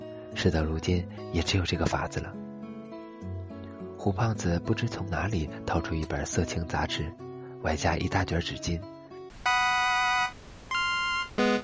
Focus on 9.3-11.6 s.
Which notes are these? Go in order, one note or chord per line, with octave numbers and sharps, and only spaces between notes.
F#5 B5 D#6
C6 F6
G#3 B3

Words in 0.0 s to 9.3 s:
事到如今也只有这个法子了。胡胖子不知从哪里掏出一本色情杂志，外加一大卷纸巾。